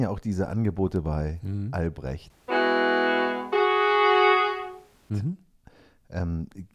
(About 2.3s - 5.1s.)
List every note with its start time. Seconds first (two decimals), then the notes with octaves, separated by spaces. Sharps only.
2.49 G#3 B3 E4 F#4
3.52 F#4 G#4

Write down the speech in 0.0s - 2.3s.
ja auch diese Angebote bei Mhm. Albrecht.